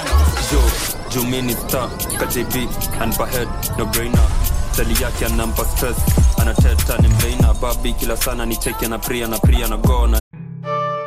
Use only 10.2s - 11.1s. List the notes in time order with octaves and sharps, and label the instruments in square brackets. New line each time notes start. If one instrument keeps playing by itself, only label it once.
[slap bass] C3 E3
[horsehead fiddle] A4 D5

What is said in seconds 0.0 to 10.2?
Minister, KJB, and Bahead, no brainer. Tali yake anampa stress, anateta ni mbeina babi kila sana ni cheki na pria na pria na go na